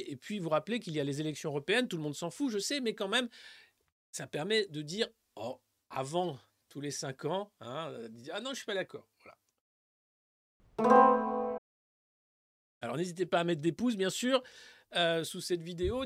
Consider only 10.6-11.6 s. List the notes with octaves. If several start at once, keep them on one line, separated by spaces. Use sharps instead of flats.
A3
B3
C4
B4